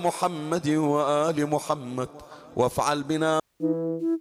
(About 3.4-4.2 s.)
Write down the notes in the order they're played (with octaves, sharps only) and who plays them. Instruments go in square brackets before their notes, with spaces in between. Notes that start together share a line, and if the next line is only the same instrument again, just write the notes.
[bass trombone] E3 [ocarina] D#4
[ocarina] E4
E4